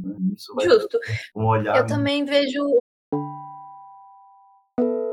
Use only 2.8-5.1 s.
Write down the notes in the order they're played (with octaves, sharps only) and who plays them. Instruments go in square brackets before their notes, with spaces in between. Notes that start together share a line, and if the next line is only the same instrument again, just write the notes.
[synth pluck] D3 [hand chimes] G5 B5
[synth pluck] B3 [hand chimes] A4 B4 E5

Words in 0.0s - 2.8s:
Né? Isso vai Justo. Um olhar. Eu também vejo,